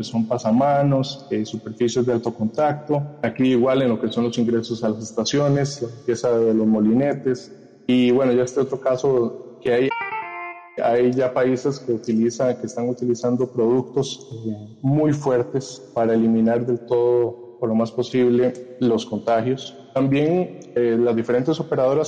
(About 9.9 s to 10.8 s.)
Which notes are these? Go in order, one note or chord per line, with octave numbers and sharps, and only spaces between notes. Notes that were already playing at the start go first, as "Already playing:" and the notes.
A#4
G4
A4
F4